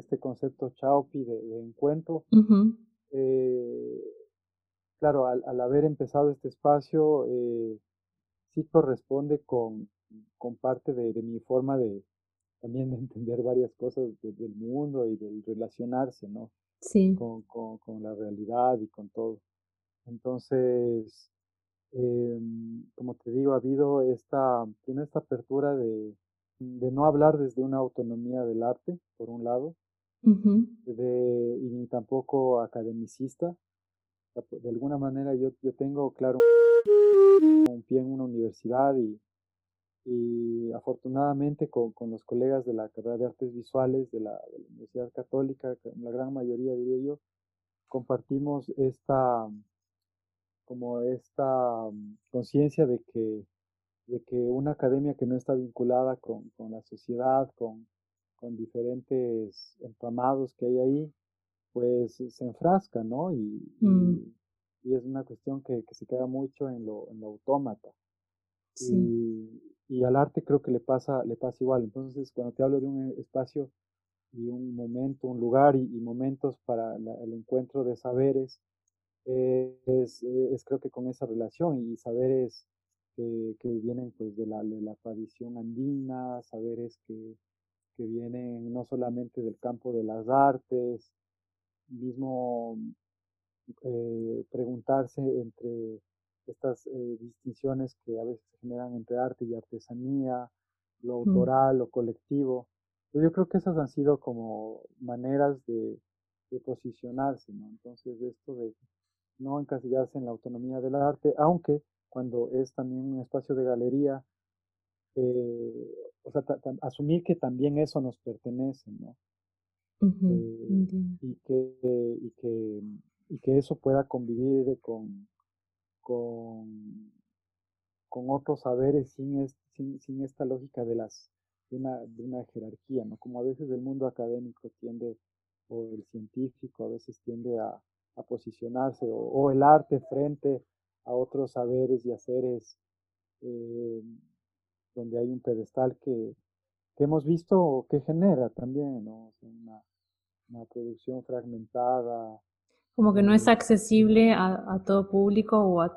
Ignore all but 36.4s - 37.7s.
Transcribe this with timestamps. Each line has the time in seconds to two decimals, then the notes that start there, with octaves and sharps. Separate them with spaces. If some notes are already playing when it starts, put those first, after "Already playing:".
Already playing: A#4
36.87 G#4
37.14 G4
37.41 D#4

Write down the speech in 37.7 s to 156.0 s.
un pie en una universidad y, y afortunadamente con, con, los colegas de la carrera de artes visuales de la, Universidad Católica, la gran mayoría diría yo, compartimos esta como esta mm, conciencia de que, de que una academia que no está vinculada con, con la sociedad, con, con, diferentes entramados que hay ahí, pues se enfrasca, ¿no? Y, y, mm. es una cuestión que, que, se queda mucho en lo, en lo autómata. Sí y al arte creo que le pasa, le pasa igual. Entonces, cuando te hablo de un espacio y un momento, un lugar y, momentos para el encuentro de saberes, eh, es, es, creo que con esa relación y saberes que, que vienen pues de la, de la tradición andina, saberes que, que vienen no solamente del campo de las artes, mismo eh, preguntarse entre estas eh, distinciones que a veces se generan entre arte y artesanía, lo autoral, lo colectivo. Yo creo que esas han sido como maneras de, posicionarse, ¿no? Entonces, esto de no encasillarse en la autonomía del arte, aunque cuando es también un espacio de galería, eh, o sea, asumir que también eso nos pertenece, ¿no? Eh, y, que, y, que, y que eso pueda convivir con, con, con otros saberes sin, sin, sin, esta lógica de, las, de, una, de una jerarquía, ¿no? Como a veces el mundo académico tiende, o el científico a veces tiende a, a posicionarse, o, el arte frente a otros saberes y haceres, eh, donde hay un pedestal que, que hemos visto que genera también, ¿no? una, una producción fragmentada, como que no es accesible a, todo público o a